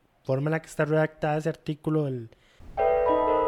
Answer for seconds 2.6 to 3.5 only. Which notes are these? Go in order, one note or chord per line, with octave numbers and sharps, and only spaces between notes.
A4 B4 C#5 D5 E5 G5
D#4 D#5 A5 B5
A4 A#4 C5 D#5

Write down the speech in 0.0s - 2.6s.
forma en la que está redactada ese artículo